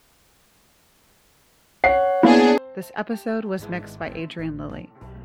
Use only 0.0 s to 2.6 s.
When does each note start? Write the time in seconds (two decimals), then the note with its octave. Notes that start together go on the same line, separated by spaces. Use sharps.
1.84 C#5 F#5 C7
2.23 A#3 B3 D4 E4 G#4